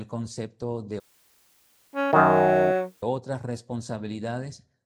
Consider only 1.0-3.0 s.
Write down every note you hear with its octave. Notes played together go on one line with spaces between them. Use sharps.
C#4
F#2 D#3 F#3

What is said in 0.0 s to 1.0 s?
el concepto de